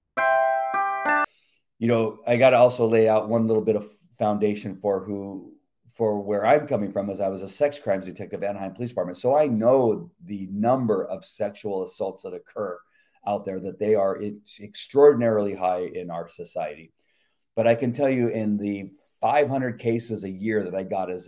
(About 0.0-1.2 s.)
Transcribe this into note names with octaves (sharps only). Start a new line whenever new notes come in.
E5 G5 C6
G4
D4 A5